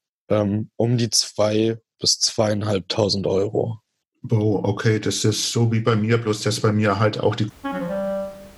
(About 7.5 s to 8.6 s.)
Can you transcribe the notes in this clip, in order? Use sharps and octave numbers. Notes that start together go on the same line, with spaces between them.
C#4
F#3
F3
G3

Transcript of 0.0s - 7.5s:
ähm, um die zwei bis zweieinhalbtausend Euro. Oh, okay, das ist so wie bei mir, bloß dass bei mir halt auch die